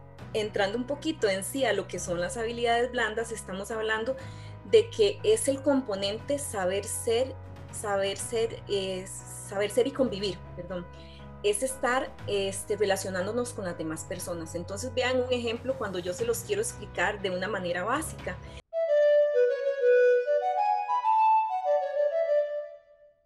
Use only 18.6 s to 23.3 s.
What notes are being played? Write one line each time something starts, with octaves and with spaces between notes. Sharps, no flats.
E5
D5
B4
C#5
C#5
B4
D5
F#5
G#5
B5
A5
F#5
D5
C#5
D5
E5
D5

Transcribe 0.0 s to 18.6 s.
entrando un poquito en sí a lo que son las habilidades blandas, estamos hablando de que es el componente saber ser, saber ser, saber ser y convivir, perdón. Es estar este, relacionándonos con las demás personas. Entonces vean un ejemplo cuando yo se los quiero explicar de una manera básica.